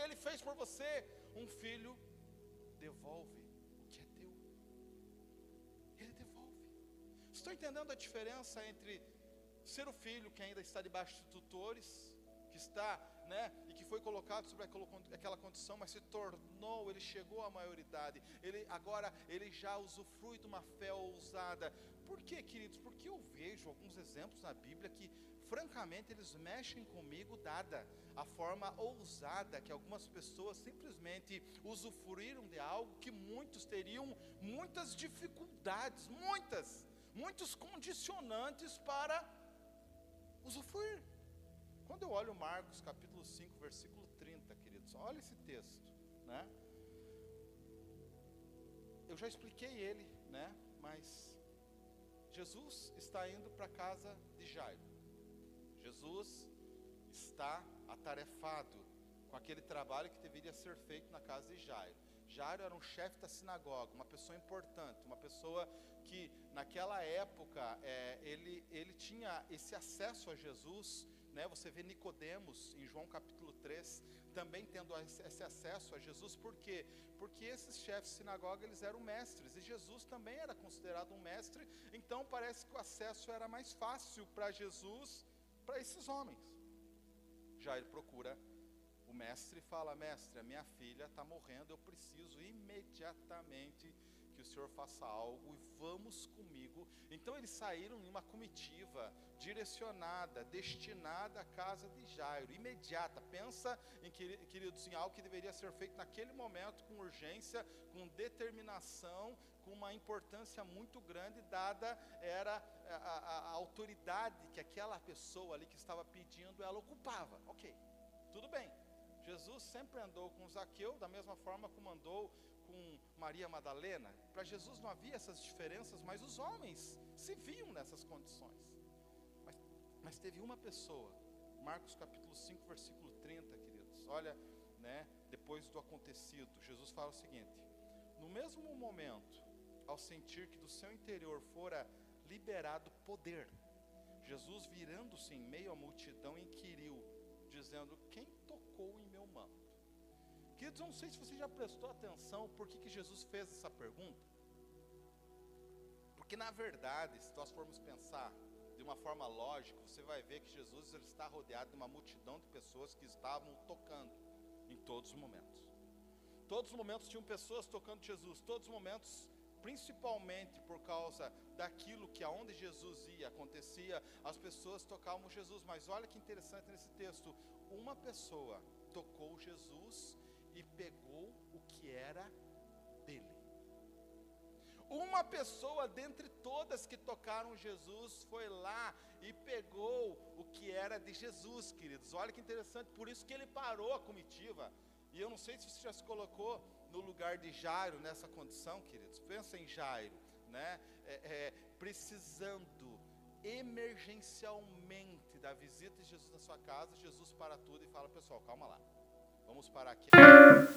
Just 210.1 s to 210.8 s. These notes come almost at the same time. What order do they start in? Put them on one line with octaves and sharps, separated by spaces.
F4 C#4 D4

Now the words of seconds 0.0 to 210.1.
ele fez por você. Um filho devolve o que é teu. Ele devolve. Estou entendendo a diferença entre ser o filho que ainda está debaixo de tutores, que está, né, e que foi colocado sobre aquela condição, mas se tornou, ele chegou à maioridade. Ele agora ele já usufrui de uma fé ousada. Por quê, queridos? Porque eu vejo alguns exemplos na Bíblia que francamente eles mexem comigo dada a forma ousada que algumas pessoas simplesmente usufruíram de algo que muitos teriam muitas dificuldades, muitas, muitos condicionantes para usufruir. Quando eu olho Marcos capítulo 5, versículo 30, queridos, olha esse texto, né? Eu já expliquei ele, né? Mas Jesus está indo para a casa de Jairo. Jesus está atarefado com aquele trabalho que deveria ser feito na casa de Jairo. Jairo era um chefe da sinagoga, uma pessoa importante, uma pessoa que naquela época é, ele, ele tinha esse acesso a Jesus. Né? Você vê Nicodemos em João capítulo 3 também tendo esse acesso a Jesus, por quê? Porque esses chefes de sinagoga eles eram mestres e Jesus também era considerado um mestre, então parece que o acesso era mais fácil para Jesus para esses homens. Já ele procura o mestre e fala: Mestre, a minha filha está morrendo, eu preciso imediatamente que o senhor faça algo e vamos comigo. Então eles saíram em uma comitiva direcionada, destinada à casa de Jairo, imediata. Pensa em queridos em algo que deveria ser feito naquele momento com urgência, com determinação, com uma importância muito grande, dada era a, a, a autoridade que aquela pessoa ali que estava pedindo, ela ocupava. Ok, tudo bem. Jesus sempre andou com Zaqueu, da mesma forma como andou com Maria Madalena. Para Jesus não havia essas diferenças, mas os homens se viam nessas condições. Mas, mas teve uma pessoa, Marcos capítulo 5, versículo 30, queridos. Olha, né, depois do acontecido, Jesus fala o seguinte: No mesmo momento ao sentir que do seu interior fora liberado poder, Jesus, virando-se em meio à multidão, inquiriu, dizendo: Quem tocou em? Queridos, eu não sei se você já prestou atenção por que, que Jesus fez essa pergunta. Porque, na verdade, se nós formos pensar de uma forma lógica, você vai ver que Jesus ele está rodeado de uma multidão de pessoas que estavam tocando em todos os momentos. Todos os momentos tinham pessoas tocando Jesus, todos os momentos principalmente por causa daquilo que aonde Jesus ia acontecia, as pessoas tocavam Jesus. Mas olha que interessante nesse texto: uma pessoa tocou Jesus e pegou o que era dele. Uma pessoa dentre todas que tocaram Jesus foi lá e pegou o que era de Jesus, queridos. Olha que interessante, por isso que ele parou a comitiva. E eu não sei se você já se colocou no lugar de Jairo nessa condição, queridos. Pensa em Jairo, né? É, é, precisando emergencialmente da visita de Jesus na sua casa, Jesus para tudo e fala: Pessoal, calma lá, vamos parar aqui.